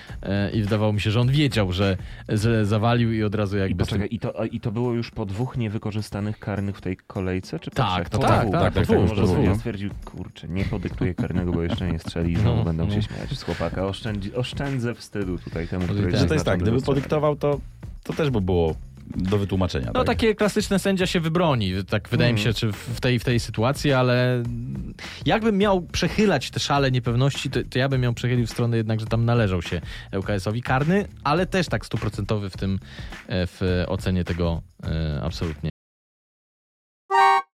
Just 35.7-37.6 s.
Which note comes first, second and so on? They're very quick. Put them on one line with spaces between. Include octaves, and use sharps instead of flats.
G4 A#5 G5 C#6